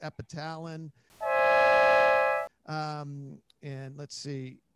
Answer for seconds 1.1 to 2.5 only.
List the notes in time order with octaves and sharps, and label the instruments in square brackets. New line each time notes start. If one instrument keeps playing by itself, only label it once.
[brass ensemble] C5 D5 E5 G#5